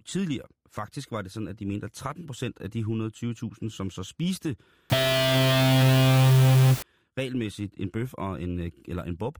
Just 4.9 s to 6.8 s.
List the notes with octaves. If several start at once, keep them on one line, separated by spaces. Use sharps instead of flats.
C3 E5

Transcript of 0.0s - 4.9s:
tidligere. Faktisk var det sådan, at de mente, at 13 procent af de 120.000, som så spiste